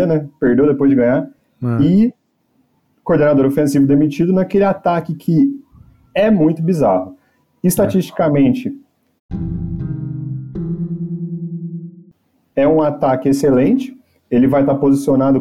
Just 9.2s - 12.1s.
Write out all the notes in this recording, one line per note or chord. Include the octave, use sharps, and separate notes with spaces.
D#1 F2 E3 G3
C3 D#3 G3
E3 F3 G3